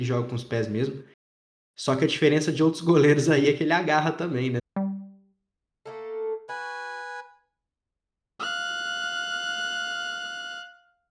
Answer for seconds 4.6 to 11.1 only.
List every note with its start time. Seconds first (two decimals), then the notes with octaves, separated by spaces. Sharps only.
4.76 G3
5.86 A3 A#3 A4
6.49 F#4 B4 G#5
8.40 F5 F#6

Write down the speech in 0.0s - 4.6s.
jogue com os pés mesmo. Só que a diferença de outros goleiros aí é que ele agarra também, né?